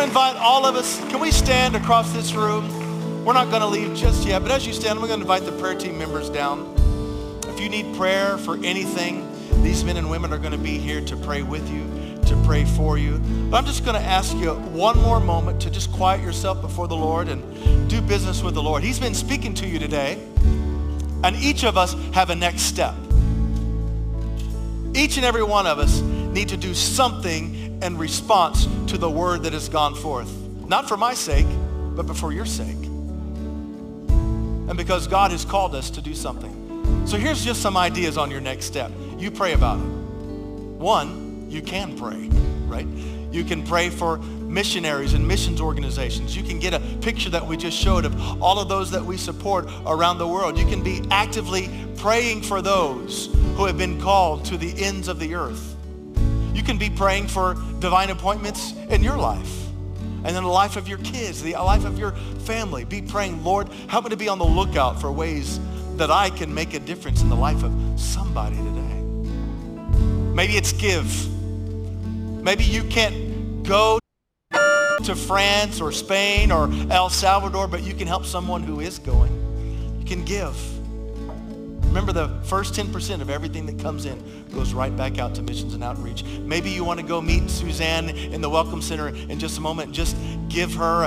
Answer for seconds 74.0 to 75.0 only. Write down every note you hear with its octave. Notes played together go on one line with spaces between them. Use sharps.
D5 F6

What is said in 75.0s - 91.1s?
to France or Spain or El Salvador, but you can help someone who is going. You can give. Remember the first 10% of everything that comes in goes right back out to missions and outreach. Maybe you want to go meet Suzanne in the Welcome Center in just a moment just give her